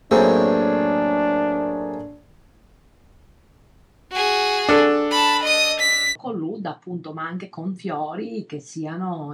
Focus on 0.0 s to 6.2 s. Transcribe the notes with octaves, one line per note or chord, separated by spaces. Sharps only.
F#2 A2 A3 A#3 C4 D4 G#4
F#4 G#4
D4 A4
A5 B5
D#5 D#6
B6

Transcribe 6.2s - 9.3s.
con l'UD appunto ma anche con fiori che siano